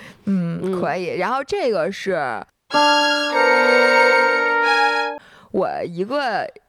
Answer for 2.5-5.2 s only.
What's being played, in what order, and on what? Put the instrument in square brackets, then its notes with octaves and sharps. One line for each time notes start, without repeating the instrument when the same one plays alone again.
[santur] D4 [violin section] F6 G#6
[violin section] B3 A#5 C#7 [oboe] A#4 [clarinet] C5
[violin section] G#5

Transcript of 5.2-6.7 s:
我一个